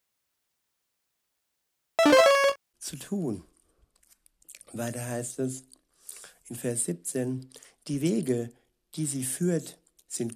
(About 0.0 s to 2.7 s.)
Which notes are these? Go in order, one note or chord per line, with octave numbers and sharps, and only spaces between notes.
E5
D4
C5
E5
C#5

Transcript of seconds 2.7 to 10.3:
zu tun. Weiter heißt es in Vers 17, die Wege, die sie führt, sind